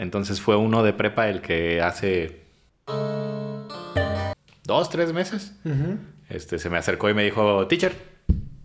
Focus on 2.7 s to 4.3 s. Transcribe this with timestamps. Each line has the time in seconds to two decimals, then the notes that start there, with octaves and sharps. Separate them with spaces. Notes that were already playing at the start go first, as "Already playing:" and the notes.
2.88 C#3 G#3 A3
3.70 F3 D4
3.96 F#2 G#3 D5 G5
4.15 D#4 G4 B4